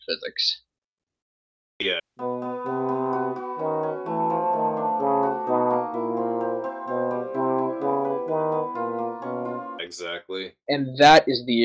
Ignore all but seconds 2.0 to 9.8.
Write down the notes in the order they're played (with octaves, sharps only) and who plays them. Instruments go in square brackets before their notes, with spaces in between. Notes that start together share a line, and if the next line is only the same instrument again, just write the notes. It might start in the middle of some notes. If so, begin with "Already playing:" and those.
[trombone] B2 [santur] B3
[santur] B3
[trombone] C3 [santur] B3
[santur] B3
F#4
F#4
[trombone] D#3 [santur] C#4
[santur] C#4
[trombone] E3 [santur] A3
[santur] F3
[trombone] D#3 [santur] A3
[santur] D4
[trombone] C#3 [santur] A4
[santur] F#4
[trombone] B2 [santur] D#4
[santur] A#3
[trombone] A#2 [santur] E4
[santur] C4
C4
C4
[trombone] B2 [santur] C4
[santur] G3
[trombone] C3 [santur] E4
[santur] E4
[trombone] C#3 [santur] B3
[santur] B4
[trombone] D#3 [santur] B4
[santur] B3
[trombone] A#2 [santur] F4
[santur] A#3
[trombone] B2 [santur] C#4
[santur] F4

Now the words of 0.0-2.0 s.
physics. Yeah,